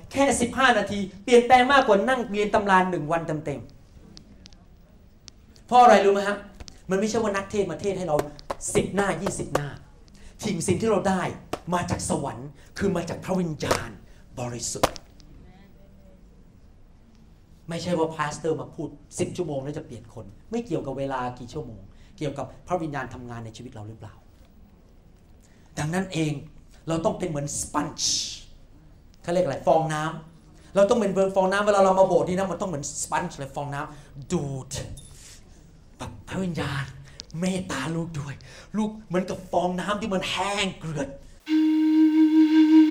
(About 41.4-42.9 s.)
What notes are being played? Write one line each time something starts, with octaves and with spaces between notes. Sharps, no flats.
D#4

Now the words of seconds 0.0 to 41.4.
แค่ 15 นาที เปลี่ยนแปลงมากกว่านั่งเรียนตำราหนึ่งวันเต็มๆเพราะอะไรรู้ไหมฮะ มันไม่ใช่ว่านักเทศน์มาเทศน์ให้เรา สิบหน้า20หน้า สิ่งสิ่งที่เราได้มาจากสวรรค์ คือมาจากพระวิญญาณบริสุทธิ์ ไม่ใช่ว่า pastor มาพูด10ชั่วโมงแล้วจะเปลี่ยนคน ไม่เกี่ยวกับเวลากี่ชั่วโมง เกี่ยวกับพระวิญญาณทำงานในชีวิตเราหรือเปล่าดังนั้นเอง เราต้องเป็นเหมือน sponge เขาเรียกอะไรฟองน้ำเราต้องเป็นเบิร์ฟองน้ำเวลาเรามาโบสถ์นี่นะมันต้องเหมือน sponge เลยฟองน้ำดูด พระวิญญาณเมตตาลูกด้วยลูกเหมือนกับฟองน้ำที่มันแห้งเกลือด